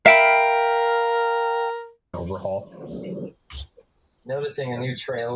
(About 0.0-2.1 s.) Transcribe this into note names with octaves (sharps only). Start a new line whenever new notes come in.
A#4 E5 F5 G5 B5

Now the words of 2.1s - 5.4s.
overhaul. Noticing a new trail